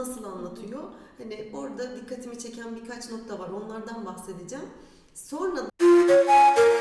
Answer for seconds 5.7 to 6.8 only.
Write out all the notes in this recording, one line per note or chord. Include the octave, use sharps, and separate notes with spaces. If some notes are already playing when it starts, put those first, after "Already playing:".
F4
C#5
G#5
A#4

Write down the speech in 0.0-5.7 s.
nasıl anlatıyor? Hani orada dikkatimi çeken birkaç nokta var. Onlardan bahsedeceğim. Sonra